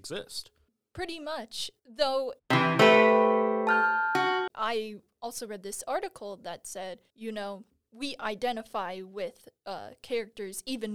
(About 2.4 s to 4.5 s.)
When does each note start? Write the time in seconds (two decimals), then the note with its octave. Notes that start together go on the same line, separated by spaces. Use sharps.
2.50 C3 E3
2.79 A3 G4 B4 C5 B6
3.67 A5 F6 G6
4.15 F#4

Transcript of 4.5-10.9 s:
I also read this article that said, you know, we identify with uh, characters even